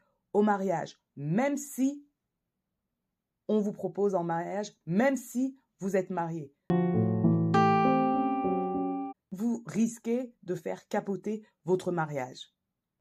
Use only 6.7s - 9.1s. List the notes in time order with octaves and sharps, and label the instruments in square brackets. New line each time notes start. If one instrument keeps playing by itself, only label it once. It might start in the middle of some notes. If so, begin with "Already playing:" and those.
Already playing: [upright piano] D3 F3 [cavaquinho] F#4
[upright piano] A2
E3
[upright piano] A3 [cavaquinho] G4
[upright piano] C4
C#4
F#3
C#4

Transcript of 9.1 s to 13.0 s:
Vous risquez de faire capoter votre mariage.